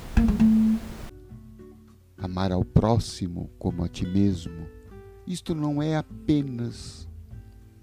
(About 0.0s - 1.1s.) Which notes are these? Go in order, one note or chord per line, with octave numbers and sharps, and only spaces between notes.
A#3
G#3
A3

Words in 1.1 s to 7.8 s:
Amar ao próximo como a ti mesmo. Isto não é apenas